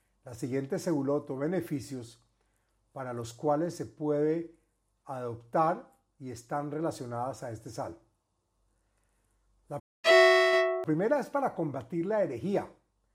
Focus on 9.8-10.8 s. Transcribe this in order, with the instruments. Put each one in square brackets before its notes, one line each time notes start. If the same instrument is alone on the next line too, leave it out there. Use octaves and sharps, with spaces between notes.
[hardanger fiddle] F#4 E5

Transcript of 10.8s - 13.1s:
primera es para combatir la herejía,